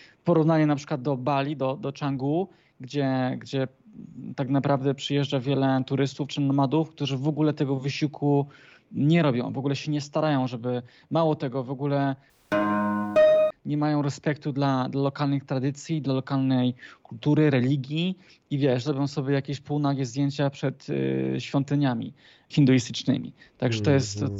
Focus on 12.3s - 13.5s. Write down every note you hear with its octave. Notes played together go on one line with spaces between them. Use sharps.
G#2
D#5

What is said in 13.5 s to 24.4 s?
nie mają respektu dla, dla lokalnych tradycji, dla lokalnej kultury, religii i wiesz, robią sobie jakieś półnagie zdjęcia przed y, świątyniami hinduistycznymi. Także to jest mhm.